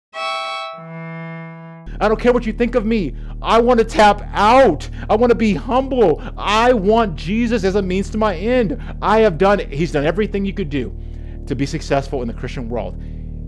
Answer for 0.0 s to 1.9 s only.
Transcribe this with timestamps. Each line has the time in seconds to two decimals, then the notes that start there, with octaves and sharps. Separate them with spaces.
0.15 E5 G5 C#6
0.77 E3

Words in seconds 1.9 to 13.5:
I don't care what you think of me. I want to tap out. I want to be humble. I want Jesus as a means to my end. I have done, he's done everything you could do to be successful in the Christian world.